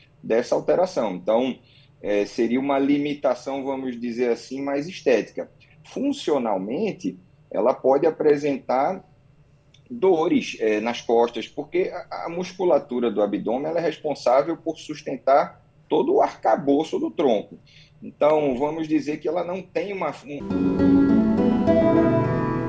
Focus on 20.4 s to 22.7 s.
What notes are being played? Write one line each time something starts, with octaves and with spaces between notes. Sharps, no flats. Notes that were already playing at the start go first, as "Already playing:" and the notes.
Already playing: E3 G3
D3 F#3 C#4
E3 G3
E3 G3 C#4
A3
E3 G3 B3
E3 G3
E4
B2 D3
B2 E4
E3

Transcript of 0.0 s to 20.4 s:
dessa alteração. Então, é, seria uma limitação, vamos dizer assim, mais estética. Funcionalmente, ela pode apresentar dores é, nas costas, porque a, a musculatura do abdômen é responsável por sustentar todo o arcabouço do tronco. Então, vamos dizer que ela não tem uma,